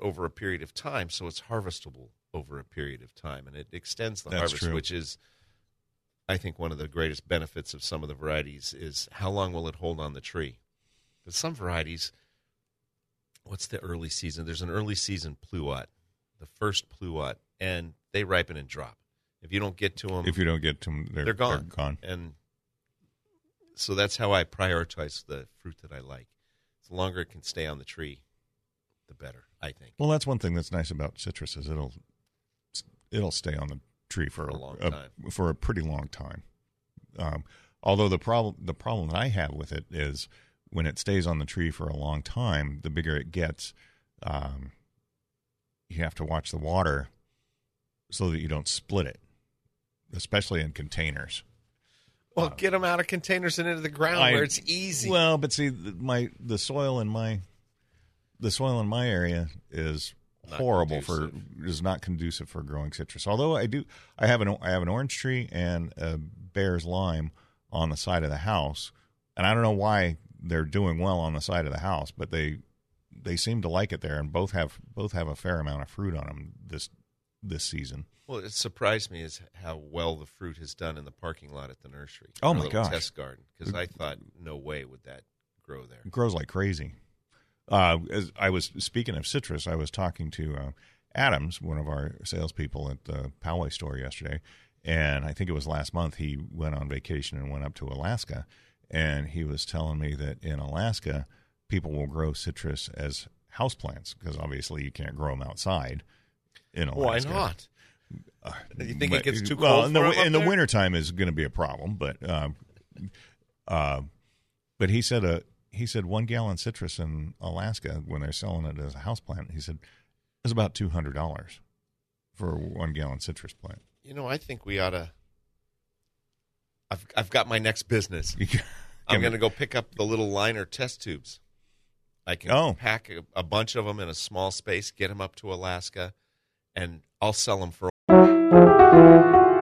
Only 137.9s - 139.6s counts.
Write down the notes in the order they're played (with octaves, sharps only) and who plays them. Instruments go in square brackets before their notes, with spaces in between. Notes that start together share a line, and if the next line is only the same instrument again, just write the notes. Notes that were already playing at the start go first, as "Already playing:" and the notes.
[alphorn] F#3 [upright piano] E4
[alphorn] F3 [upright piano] G#4
[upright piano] G4
F#4
[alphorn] E3 [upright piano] F4
[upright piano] F#4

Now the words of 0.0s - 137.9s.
over a period of time, so it's harvestable over a period of time, and it extends the That's harvest, true. which is, I think, one of the greatest benefits of some of the varieties is how long will it hold on the tree? Because some varieties, what's the early season? There's an early season pluot, the first pluot, and they ripen and drop. If you don't get to them, If you don't get to them, they're, they're gone. They're gone. And so that's how I prioritize the fruit that I like. The longer it can stay on the tree, the better, I think. Well, that's one thing that's nice about citrus is it'll it'll stay on the tree for, For a long time. for a pretty long time. Um, although the problem the problem that I have with it is when it stays on the tree for a long time, the bigger it gets, um, you have to watch the water so that you don't split it, especially in containers. Well, get them out of containers and into the ground I- where it's easy. Well, but see, the- my the soil in my the soil in my area is Not horrible for is not conducive for growing citrus. Although I do, I have an I have an orange tree and a Bearss lime on the side of the house, and I don't know why they're doing well on the side of the house, but they they seem to like it there, and both have both have a fair amount of fruit on them this this season. well, it surprised me is how well the fruit has done in the parking lot at the nursery. Oh, my gosh. Test garden because I thought no way would that grow there. It grows like crazy. Uh, as I was speaking of citrus, I was talking to uh, Adams, one of our salespeople at the Poway store yesterday, and I think it was last month. He went on vacation and went up to Alaska, and he was telling me that in Alaska, people will grow citrus as houseplants because obviously you can't grow them outside. In Alaska. Why not? you think But- it gets too cold well in the, for 'em up in the wintertime is going to be a problem but um, uh, but he said a he said one gallon citrus in Alaska when they're selling it as a house plant he said is about two hundred dollars for a one gallon citrus plant You know, I think we ought to. I've I've got my next business. I'm going to go pick up the little liner test tubes. I can Oh. pack a, a bunch of them in a small space, get them up to Alaska, and I'll sell them for